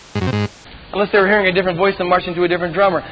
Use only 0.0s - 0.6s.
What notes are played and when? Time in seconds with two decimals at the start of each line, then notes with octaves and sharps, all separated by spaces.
0.15 G#2
0.21 F#2
0.27 C3
0.33 G#2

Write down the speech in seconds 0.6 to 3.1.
Unless they were hearing a different voice and marching to a different drummer.